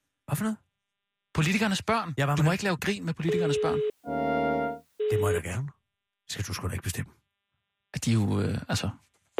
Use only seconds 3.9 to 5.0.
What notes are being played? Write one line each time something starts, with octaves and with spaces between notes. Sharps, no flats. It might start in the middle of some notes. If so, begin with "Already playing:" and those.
D#2 A3 C#4 A#4 F5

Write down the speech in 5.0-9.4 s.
Det må jeg da gerne. Det skal du sgu da ikke bestemme. At de er jo, øh, altså,